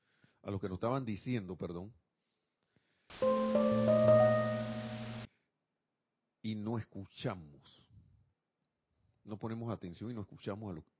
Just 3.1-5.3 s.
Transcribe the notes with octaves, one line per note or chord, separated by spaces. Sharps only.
A3 C5
A3
A3 D5
A#2
A#2 D#5
A#2 D#5
A#2 F#5
A#2
A#3
A#3
A#2
A#2